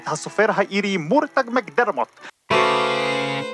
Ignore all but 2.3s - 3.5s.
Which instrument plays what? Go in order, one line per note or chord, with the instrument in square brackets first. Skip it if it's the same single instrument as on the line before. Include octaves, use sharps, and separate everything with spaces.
[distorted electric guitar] C#3 [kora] A3 F#4 [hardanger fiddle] B4 C5 [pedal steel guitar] B5 D6